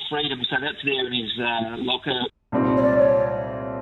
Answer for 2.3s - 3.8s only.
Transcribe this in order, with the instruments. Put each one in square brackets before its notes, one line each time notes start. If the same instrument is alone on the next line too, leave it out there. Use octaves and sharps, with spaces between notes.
[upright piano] C2 A#2 G3 C4 D#4
[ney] C#5
D5
C#5